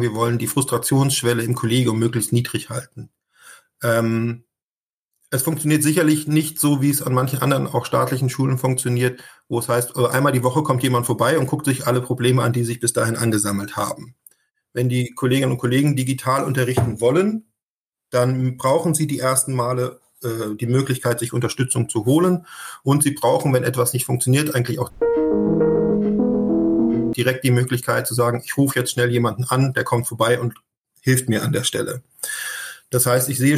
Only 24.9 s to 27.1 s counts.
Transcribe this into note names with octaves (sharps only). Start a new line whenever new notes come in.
A#4
D#4
G#3
E3
A#4
G#3
G#3
G#3
B3
G#3
E4
E4
A#3
B2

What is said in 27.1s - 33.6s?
direkt die Möglichkeit zu sagen, ich rufe jetzt schnell jemanden an, der kommt vorbei und hilft mir an der Stelle. Das heißt, ich sehe